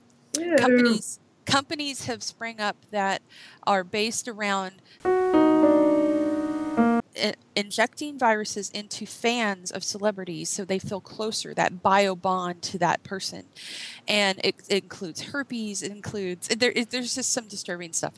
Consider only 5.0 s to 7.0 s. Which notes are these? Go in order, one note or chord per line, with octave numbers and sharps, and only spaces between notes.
F#4
D#4
D4
A#3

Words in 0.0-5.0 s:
Ew. Companies companies have sprung up that are based around